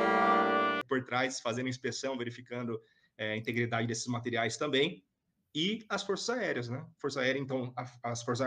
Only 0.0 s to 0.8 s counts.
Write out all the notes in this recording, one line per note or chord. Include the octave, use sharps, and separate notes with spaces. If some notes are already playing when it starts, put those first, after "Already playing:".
Already playing: A2 G3 A#3
D4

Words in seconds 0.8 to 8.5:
por trás, fazendo inspeção, verificando é, a integridade desses materiais também e as forças aéreas, né? Força aérea, então, a, as forças